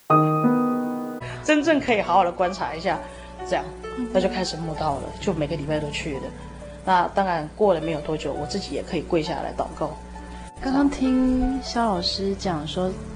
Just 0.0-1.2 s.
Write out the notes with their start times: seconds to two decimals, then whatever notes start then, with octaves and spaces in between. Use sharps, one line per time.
0.10 D#3 D#6
0.44 B3